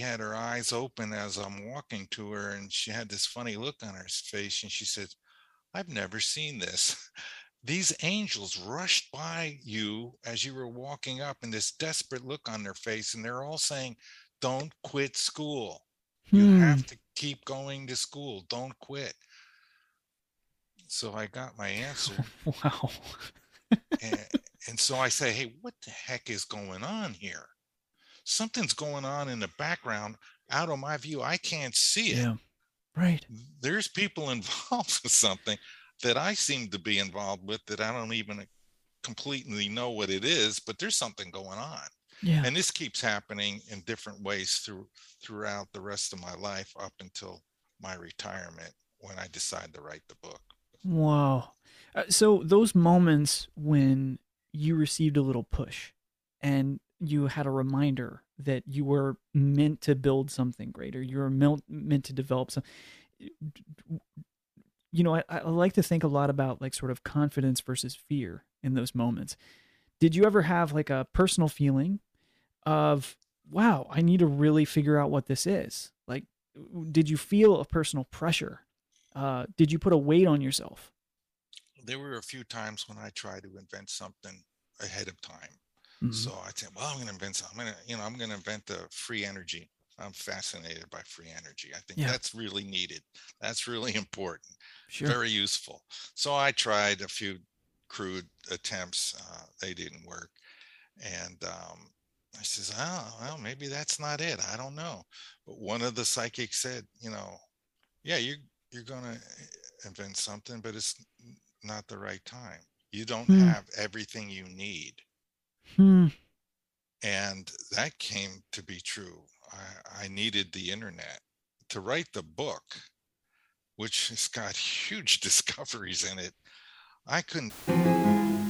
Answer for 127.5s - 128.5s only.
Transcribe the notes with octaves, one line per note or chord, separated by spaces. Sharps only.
E3 F3 C4 F#4
E4 G#4
G#3 E4 F4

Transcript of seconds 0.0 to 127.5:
had her eyes open as I'm walking to her, and she had this funny look on her face, and she said, I've never seen this. These angels rushed by you as you were walking up, and this desperate look on their face, and they're all saying, Don't quit school. You Hmm. have to keep going to school. Don't quit. So I got my answer. Wow. and, and so I say, Hey, what the heck is going on here? Something's going on in the background out of my view. I can't see it. Yeah. Right. There's people involved with something that I seem to be involved with that I don't even completely know what it is, but there's something going on. Yeah. And this keeps happening in different ways through throughout the rest of my life up until my retirement when I decide to write the book. Wow. Uh, so those moments when you received a little push and you had a reminder that you were meant to build something greater, you were meant, meant to develop some. You know, I, I like to think a lot about like sort of confidence versus fear in those moments. Did you ever have like a personal feeling of, wow, I need to really figure out what this is? Like, did you feel a personal pressure? Uh, did you put a weight on yourself? There were a few times when I tried to invent something ahead of time. Mhm. So I said, well, I'm going to invent something. I'm going to, you know, I'm going to invent the free energy. I'm fascinated by free energy. I think Yeah. that's really needed. That's really important. Sure. Very useful. So I tried a few crude attempts. Uh, they didn't work. And um, I says, oh, well, maybe that's not it. I don't know. But one of the psychics said, you know, yeah, you, you're going to invent something, but it's not the right time. You don't Hmm. have everything you need Hmm. and that came to be true I, I needed the internet to write the book which has got huge discoveries in it. I couldn't